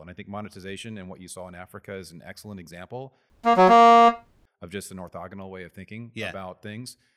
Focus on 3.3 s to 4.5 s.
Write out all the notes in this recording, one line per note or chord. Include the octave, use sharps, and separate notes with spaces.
A#3
F#3
A#3